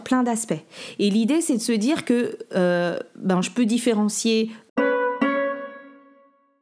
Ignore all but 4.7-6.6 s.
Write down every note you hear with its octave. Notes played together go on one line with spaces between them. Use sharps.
C#4 B4
C#4 C#5